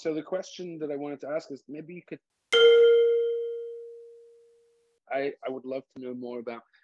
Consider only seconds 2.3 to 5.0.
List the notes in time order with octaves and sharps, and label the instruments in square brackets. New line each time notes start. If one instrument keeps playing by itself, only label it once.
[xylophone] A#4 C7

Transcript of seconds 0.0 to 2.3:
So the question that I wanted to ask is maybe you could.